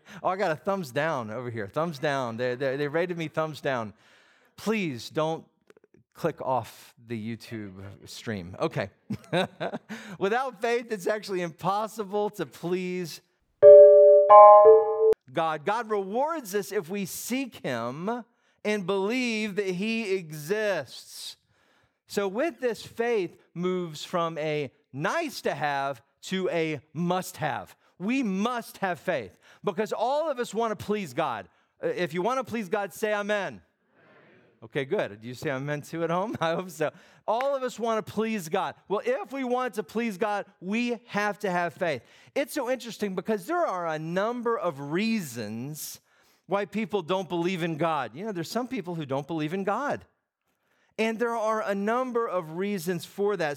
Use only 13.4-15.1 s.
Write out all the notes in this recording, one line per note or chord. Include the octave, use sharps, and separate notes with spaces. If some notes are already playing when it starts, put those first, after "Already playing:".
G#4 D5
D#5 G#5 C6
A4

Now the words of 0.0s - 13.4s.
oh, I got a thumbs down over here. Thumbs down. They, they, they rated me thumbs down. Please don't click off the YouTube stream. Okay. Without faith, it's actually impossible to please